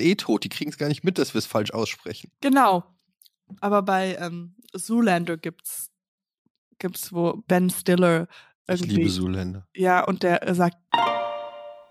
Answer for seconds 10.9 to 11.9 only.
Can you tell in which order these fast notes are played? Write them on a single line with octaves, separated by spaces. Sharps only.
A#5 F5 C6 D5